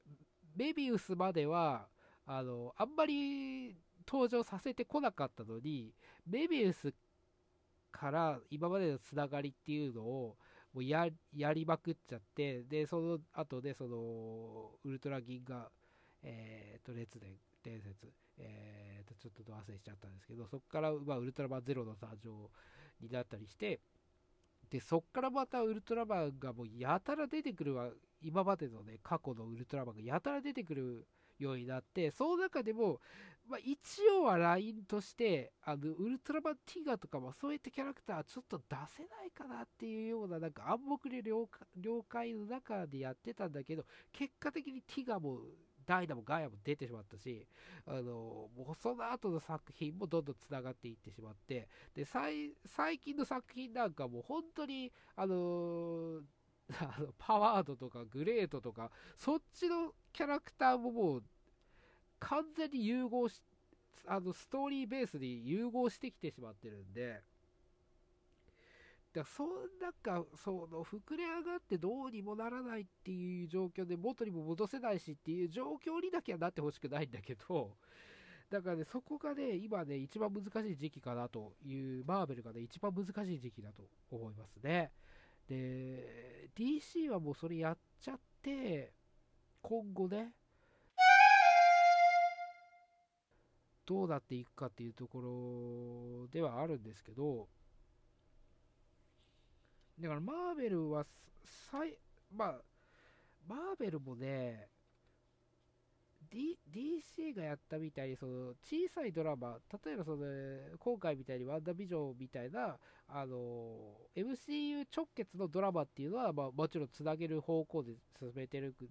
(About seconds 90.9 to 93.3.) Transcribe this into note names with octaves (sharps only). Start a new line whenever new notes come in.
F#5
G5
G#5
G5
F5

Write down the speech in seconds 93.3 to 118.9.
どうなっていくかっていうところではあるんですけど、だからマーベルは、い、まあ、マーベルもね、D、DC がやったみたいにその小さいドラマ、例えばその今回みたいにワンダービジョンみたいなあの MCU 直結のドラマっていうのは、まあ、もちろんつなげる方向で進めて